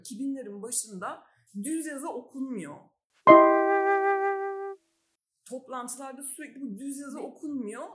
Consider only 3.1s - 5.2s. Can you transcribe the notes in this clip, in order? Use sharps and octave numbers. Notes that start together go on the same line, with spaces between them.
E4 G4 D#5 C6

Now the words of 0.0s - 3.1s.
2000'lerin başında düz yazı okunmuyor.